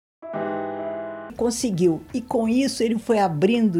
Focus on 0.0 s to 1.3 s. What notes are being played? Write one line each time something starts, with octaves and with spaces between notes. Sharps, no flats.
E4
G#2 E3 G#3 D#4 G4
E4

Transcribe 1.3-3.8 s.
conseguiu. E com isso ele foi abrindo